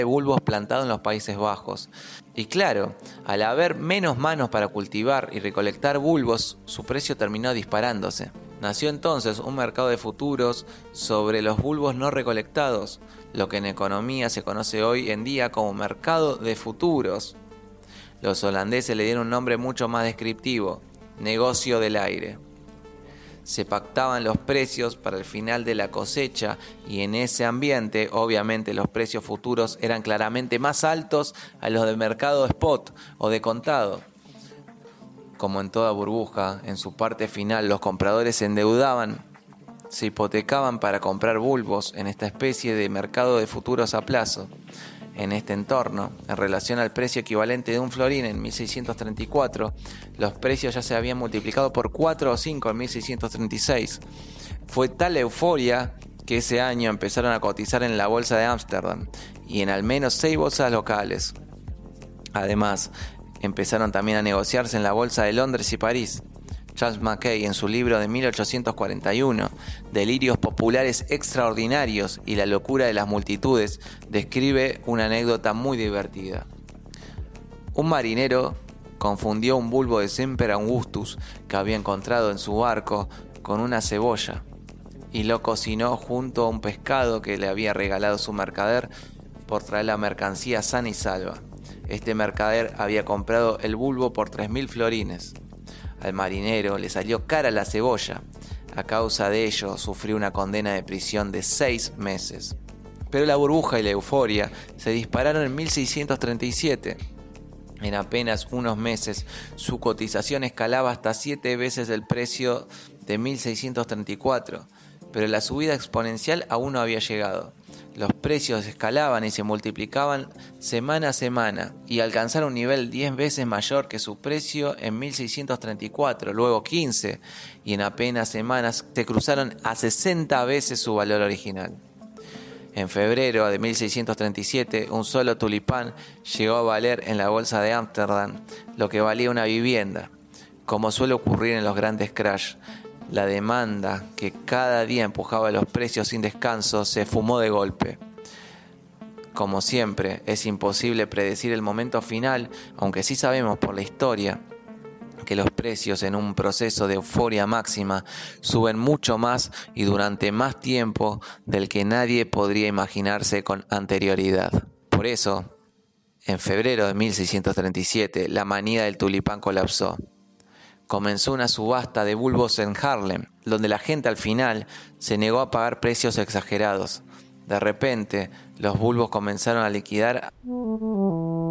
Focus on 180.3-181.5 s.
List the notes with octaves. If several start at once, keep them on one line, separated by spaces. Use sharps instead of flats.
B3
A3
A3
G3
E3